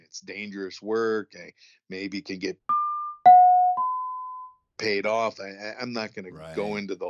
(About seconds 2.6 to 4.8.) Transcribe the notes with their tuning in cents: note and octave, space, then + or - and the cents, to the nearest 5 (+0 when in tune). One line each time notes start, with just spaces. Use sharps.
D6 +30
F#5 -30
B5 +45